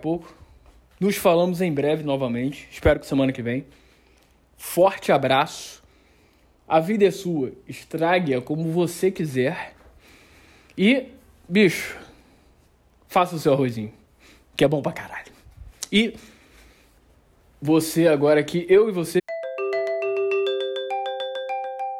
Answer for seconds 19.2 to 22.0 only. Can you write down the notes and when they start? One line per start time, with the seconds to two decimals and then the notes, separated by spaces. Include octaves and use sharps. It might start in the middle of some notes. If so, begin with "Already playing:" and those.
19.28 E5
19.43 C5
19.58 G4
19.73 E5
19.87 E5
20.02 G4
20.17 G4
20.31 G4
20.47 C5
20.61 C5
20.76 C5
20.90 G5
21.06 C5
21.20 C5
21.35 C5
21.49 G5
21.64 C5
21.79 G5